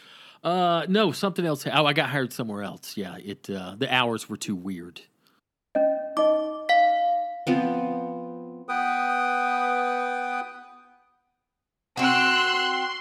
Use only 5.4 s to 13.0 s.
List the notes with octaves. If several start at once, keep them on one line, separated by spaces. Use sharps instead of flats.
C#4 D#5
D#4 D#5 D6
F5 B6
F3 B3 C4
B3 B4 G5 D#6
C4 F#4 C6 E6 F#6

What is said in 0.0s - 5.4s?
Uh, no, something else. Oh, I got hired somewhere else. Yeah, it uh, the hours were too weird.